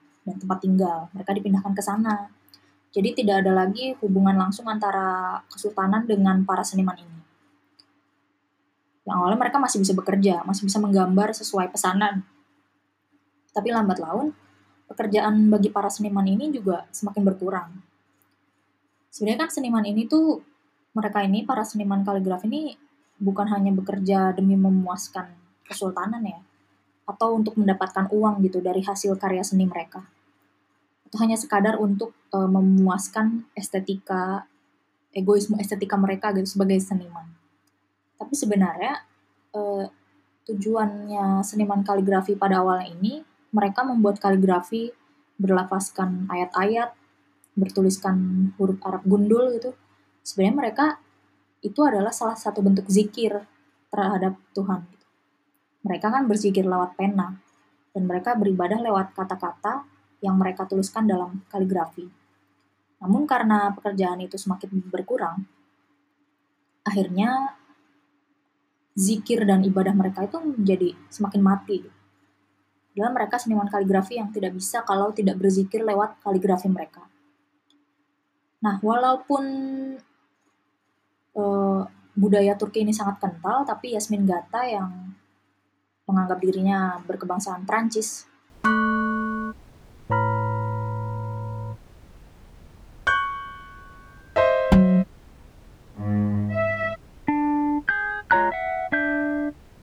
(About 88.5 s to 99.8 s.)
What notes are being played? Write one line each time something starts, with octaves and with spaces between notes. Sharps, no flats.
A3 C#6 F#6
A2 B4 C#5 A#5 B5 F6
C#6 F#6 G6
C5 D#5 E5
F#3
G#2
E5
D4
G#4 G6
G#3 F4 C#5 A#5 F#6
E5 F#5
D4 E5 G6